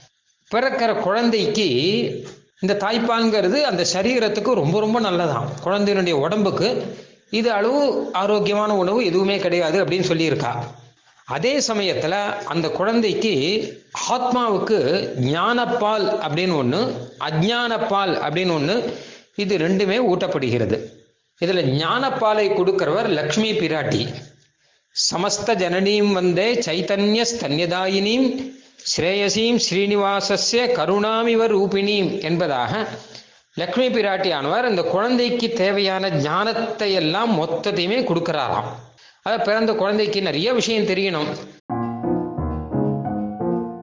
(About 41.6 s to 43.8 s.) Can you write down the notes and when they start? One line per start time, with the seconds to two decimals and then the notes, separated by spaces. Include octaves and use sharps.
41.70 A#2 F#5
42.03 F3 B3 D#4
42.38 D#2
42.71 C#3 G#3 B3 D#4
43.05 G#2 F#5
43.40 F3 A#3